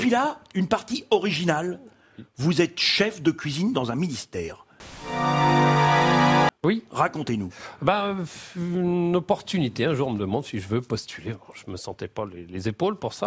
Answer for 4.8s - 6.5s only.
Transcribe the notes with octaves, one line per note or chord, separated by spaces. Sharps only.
D3 F3 B3 A#5 D6
G#5 B5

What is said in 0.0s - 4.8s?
puis là, une partie originale. Vous êtes chef de cuisine dans un ministère.